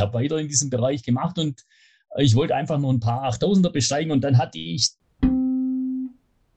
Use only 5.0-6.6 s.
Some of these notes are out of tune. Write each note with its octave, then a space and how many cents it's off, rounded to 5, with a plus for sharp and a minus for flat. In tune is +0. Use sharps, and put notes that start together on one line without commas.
C4 -15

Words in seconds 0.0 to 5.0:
habe weiter in diesem Bereich gemacht und ich wollte einfach nur ein paar 8000er besteigen und dann hatte ich,